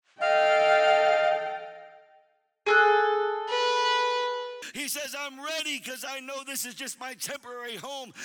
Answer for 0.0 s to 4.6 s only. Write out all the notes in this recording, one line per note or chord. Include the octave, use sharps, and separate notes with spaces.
A4 D#5 F5 G5
G#4 A4 F#6
B4